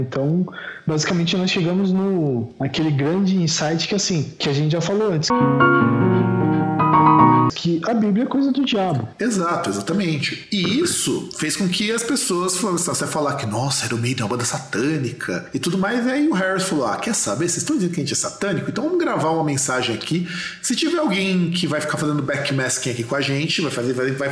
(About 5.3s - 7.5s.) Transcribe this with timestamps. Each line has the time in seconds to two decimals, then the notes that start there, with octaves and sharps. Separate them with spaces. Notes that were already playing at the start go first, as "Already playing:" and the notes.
Already playing: B3 A#5 C#6
5.40 C#3
5.60 F4 C#6 F6
5.81 A#2
6.01 F#3
6.20 F#3
6.40 D#3
6.60 D#3
6.79 D#3 B5 D#6
6.93 A#5 C#6
7.00 D#3
7.06 B5 D#6
7.19 B2 A#5 C#6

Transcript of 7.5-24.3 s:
que a Bíblia é coisa do diabo. Exato, exatamente. E isso fez com que as pessoas começassem a falar que, nossa, Iron Maiden é uma banda satânica e tudo mais. E aí o Harris falou: Ah, quer saber? Vocês estão dizendo que a gente é satânico? Então vamos gravar uma mensagem aqui. Se tiver alguém que vai ficar fazendo backmasking aqui com a gente, vai fazer, vai